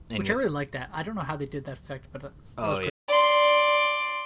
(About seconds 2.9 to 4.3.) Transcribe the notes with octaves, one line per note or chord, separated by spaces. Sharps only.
D5 C6